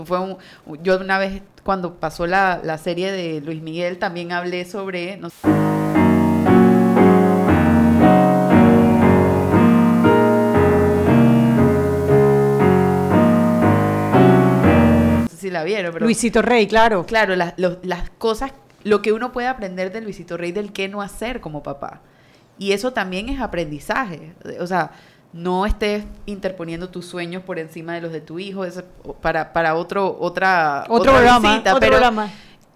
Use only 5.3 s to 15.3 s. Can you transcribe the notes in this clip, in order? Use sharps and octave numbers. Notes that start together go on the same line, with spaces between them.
G#1 G#2 D#3
F#2 D#3 A#3
A#2 F#3 C#4 F#4
G#2 F#3 C#4 G#4 C5
F#1 F2 D#3 A#3
C#3 F#3 C4 D#4 F#4
G#1 F#2 D#3 F#3 A#3
G#1 F#2 C#3 G#3
G#2 F3 A#3
A#2 G#3 D#4 A#4
F#1 F2 C#3 G#3
C2 C3 D#3 A#3
F2 C#3 G#3
C#2 C#3 G#3
F#2 C#3 F#3
G#2 F3 A#3 D#4
G#1 G#2 D#3
C2 C3 F#3 C#4 F#4
F1 F2 D#3 A#3